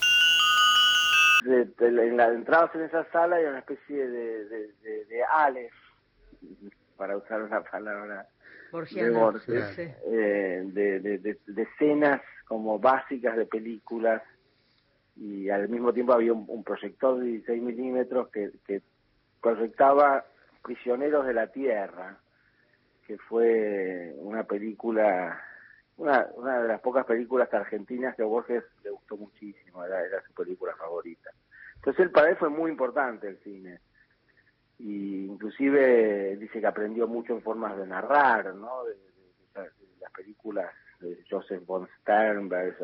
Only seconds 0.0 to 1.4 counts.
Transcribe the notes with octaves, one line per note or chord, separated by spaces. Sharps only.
F#6 F7
F#6 F#7
D#6 G7
D#6 F#7
F#6 F#7
F#6 F7
G6 E7